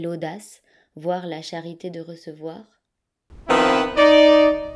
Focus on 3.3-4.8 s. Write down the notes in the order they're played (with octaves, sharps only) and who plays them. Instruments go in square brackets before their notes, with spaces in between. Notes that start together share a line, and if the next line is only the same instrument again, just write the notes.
[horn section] D#3 F3 B3 C4 E4 B4
D#4 D5